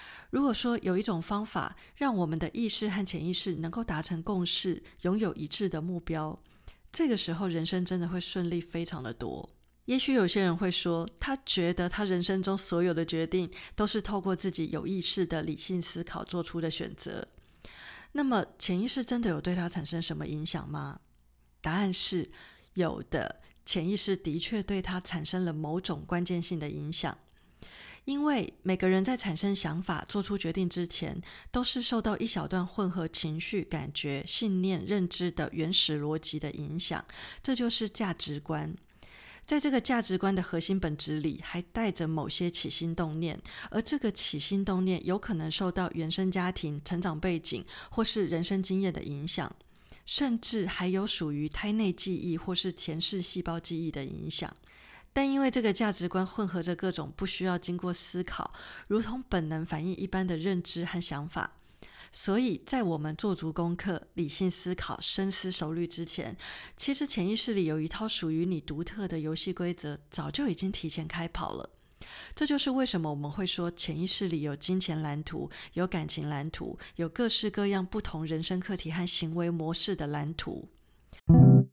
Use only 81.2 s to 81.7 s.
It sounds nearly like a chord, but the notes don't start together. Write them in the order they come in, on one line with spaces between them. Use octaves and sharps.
E3 B3 C3 G3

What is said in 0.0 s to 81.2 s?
如果说有一种方法，让我们的意识和潜意识能够达成共识，拥有一致的目标，这个时候人生真的会顺利非常的多。也许有些人会说，他觉得他人生中所有的决定都是透过自己有意识的理性思考做出的选择。那么，潜意识真的有对他产生什么影响吗？答案是有的，潜意识的确对他产生了某种关键性的影响。因为每个人在产生想法、做出决定之前，都是受到一小段混合情绪、感觉、信念、认知的原始逻辑的影响，这就是价值观。在这个价值观的核心本质里，还带着某些起心动念，而这个起心动念有可能受到原生家庭、成长背景或是人生经验的影响，甚至还有属于胎内记忆或是前世细胞记忆的影响。但因为这个价值观混合着各种不需要经过思考、如同本能反应一般的认知和想法，所以在我们做足功课、理性思考、深思熟虑之前，其实潜意识里有一套属于你独特的游戏规则，早就已经提前开跑了。这就是为什么我们会说潜意识里有金钱蓝图、有感情蓝图、有各式各样不同人生课题和行为模式的蓝图。